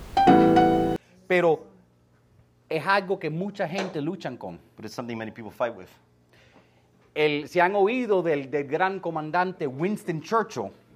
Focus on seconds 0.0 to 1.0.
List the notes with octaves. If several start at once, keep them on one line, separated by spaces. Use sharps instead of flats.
G5
A2 E3 G3 B3 F#5
F#5